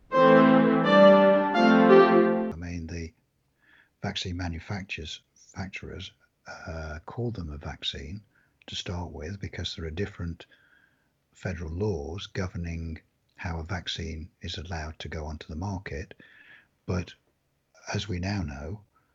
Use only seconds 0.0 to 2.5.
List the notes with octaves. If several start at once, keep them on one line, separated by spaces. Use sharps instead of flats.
E3 A3 C4 C5
G3 D4 D5
F3 A3 C4 F5
G4